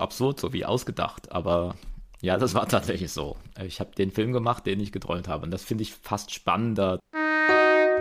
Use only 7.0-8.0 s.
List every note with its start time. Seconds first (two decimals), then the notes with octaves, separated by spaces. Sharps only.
7.15 D#4
7.49 F#4 D#5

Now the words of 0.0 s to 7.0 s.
absurd, so wie ausgedacht, aber ja, das war tatsächlich so. Ich habe den Film gemacht, den ich geträumt habe. Und das finde ich fast spannender